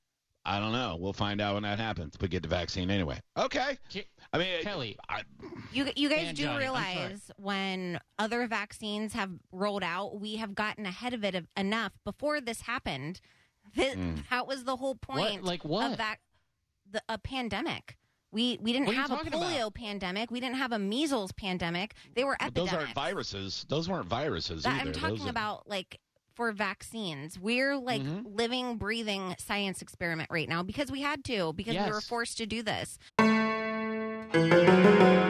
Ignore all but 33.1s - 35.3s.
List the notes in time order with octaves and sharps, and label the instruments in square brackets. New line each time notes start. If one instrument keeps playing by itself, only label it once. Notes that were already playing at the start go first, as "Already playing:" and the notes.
[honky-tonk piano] A3
E3
F3
F#3
G#3
F#3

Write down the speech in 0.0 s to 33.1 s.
I don't know. We'll find out when that happens. But get the vaccine anyway. Okay. I mean, Kelly. I, You you guys do Johnny, realize when other vaccines have rolled out, we have gotten ahead of it enough before this happened. That, hmm. that was the whole point. Like what? Of that, the, a pandemic. We we didn't What are you have a polio about? pandemic. We didn't have a measles pandemic. They were epidemics. those aren't viruses. Those weren't viruses That- either. I'm Those talking are- about like for vaccines. We're like Mm-hmm. living, breathing science experiment right now because we had to because we were forced to do this.